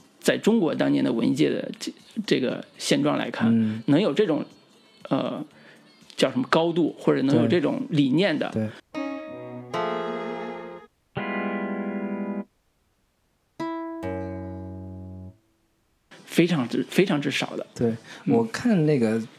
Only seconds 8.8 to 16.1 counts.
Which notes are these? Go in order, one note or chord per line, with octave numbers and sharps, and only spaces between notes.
C#4 D#4
B2
F3 A3 A#3 G#4
G3 G#3 B3 E4 F4
E4
F#2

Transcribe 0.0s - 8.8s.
在中国当年的文艺界的这这个现状来看，嗯。能有这种呃叫什么高度，或者能有这种理念的，对。